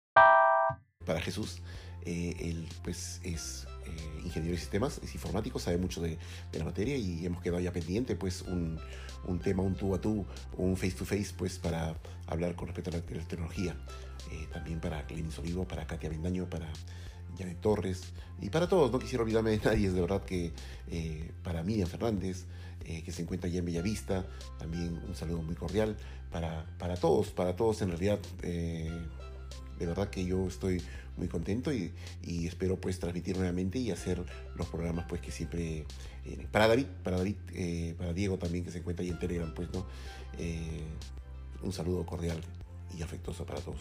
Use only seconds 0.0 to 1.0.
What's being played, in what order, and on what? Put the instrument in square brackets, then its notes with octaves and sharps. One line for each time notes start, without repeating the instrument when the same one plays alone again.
[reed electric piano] E5 G5 A#5 B5 D6 G6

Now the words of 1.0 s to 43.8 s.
para Jesús. Eh, él pues, es eh, ingeniero de sistemas, es informático, sabe mucho de, de, la materia y hemos quedado ya pendiente pues, un, un, tema, un tú a tú, un face to face pues, para hablar con respecto a la, tecnología. también para Clenis Olivo, para Katia Bendaño, para de Torres, y para todos, no quisiera olvidarme de nadie, es de verdad que eh, para Miriam Fernández, eh, que se encuentra allá en Bellavista, también un saludo muy cordial, para, para todos, para todos en realidad, eh, de verdad que yo estoy muy contento y, y, espero pues transmitir nuevamente y hacer los programas pues que siempre, para David, para David, para Diego también que se encuentra ahí en Telegram, pues no, un saludo cordial y afectuoso para todos